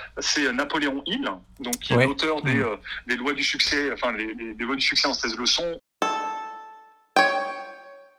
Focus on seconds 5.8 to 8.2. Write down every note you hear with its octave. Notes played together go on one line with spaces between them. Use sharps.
A4
C#5 G5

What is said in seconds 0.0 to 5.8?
C'est Napoléon Hill, donc qui est Ouais. l'auteur des Mhm. euh, des lois du succès, enfin les, les, les lois du succès en 16 leçons